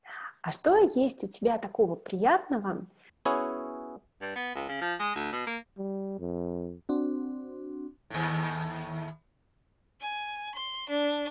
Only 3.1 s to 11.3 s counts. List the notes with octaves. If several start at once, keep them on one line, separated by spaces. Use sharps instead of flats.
B3 C#4 E4 F#4 G#4 C#5
G2
B3
C#2
C#3
F3
G#3
D2
B2
A#3
G3
F2
C4 D4 F#4
D#2 A2
G#5
C6
D4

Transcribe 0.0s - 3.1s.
А что есть у тебя такого приятного,